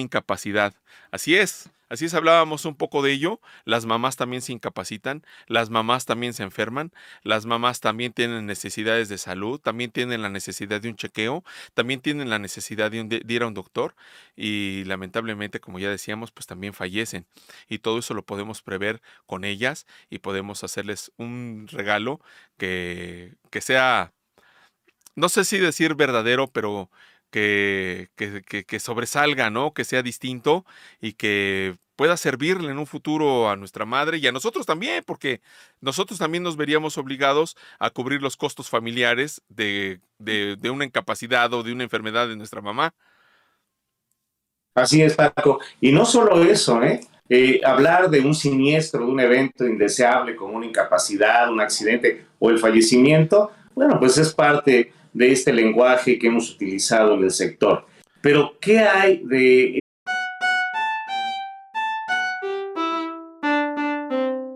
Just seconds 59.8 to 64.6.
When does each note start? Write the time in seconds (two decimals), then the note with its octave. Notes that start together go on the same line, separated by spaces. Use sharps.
60.07 F#5
60.41 F#5
60.74 A5
61.08 G5
61.75 A5
62.08 F#5
62.42 G4
62.76 E4
63.43 D4
63.77 D4
64.10 C4